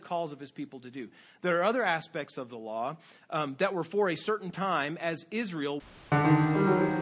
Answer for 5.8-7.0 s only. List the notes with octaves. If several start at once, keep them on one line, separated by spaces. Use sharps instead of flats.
D3
D#3
G3
F#3
F3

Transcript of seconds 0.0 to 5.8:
calls of his people to do. There are other aspects of the law um, that were for a certain certain time as Israel